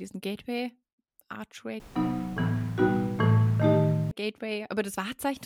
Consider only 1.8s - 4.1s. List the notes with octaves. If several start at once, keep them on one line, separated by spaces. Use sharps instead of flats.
C3 F#3 B3 D#4
A2 E3 B3
B2 G3 B3 D#4 F#4
A2 E3 A3
D#3 A3 D#4 G4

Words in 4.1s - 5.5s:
Gateway, über das Wahrzeichen